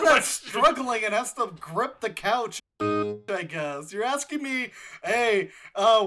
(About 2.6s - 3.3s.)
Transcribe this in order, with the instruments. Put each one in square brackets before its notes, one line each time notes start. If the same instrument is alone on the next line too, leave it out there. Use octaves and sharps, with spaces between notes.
[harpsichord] G#2 [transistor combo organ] D#4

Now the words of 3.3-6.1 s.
I guess. You're asking me, hey, uh,